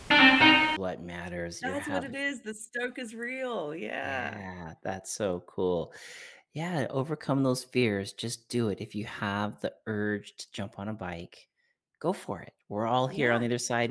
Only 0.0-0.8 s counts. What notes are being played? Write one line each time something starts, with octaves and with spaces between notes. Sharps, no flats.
D4
C4
D#4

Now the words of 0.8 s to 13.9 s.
what matters. That's what it is. The stoke is real. Yeah. Yeah, that's so cool. Yeah, overcome those fears. Just do it. If you have the urge to jump on a bike, go for it. We're all here on the other side